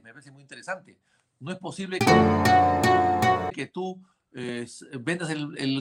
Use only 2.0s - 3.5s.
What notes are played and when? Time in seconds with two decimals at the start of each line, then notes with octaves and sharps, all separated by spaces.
2.01 G4
2.07 F#2 D3 F3 A3 D4 F#4
2.45 F#4
2.84 F#4
3.22 F#4